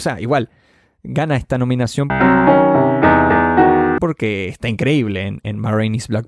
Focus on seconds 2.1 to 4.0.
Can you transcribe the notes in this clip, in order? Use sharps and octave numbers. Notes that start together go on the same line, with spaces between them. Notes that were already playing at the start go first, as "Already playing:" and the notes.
Already playing: C2
F#3 C4
D#3 C#4
C3
E2 D#4
E2
D#3 F#4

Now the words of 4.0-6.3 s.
porque está increíble en, en Black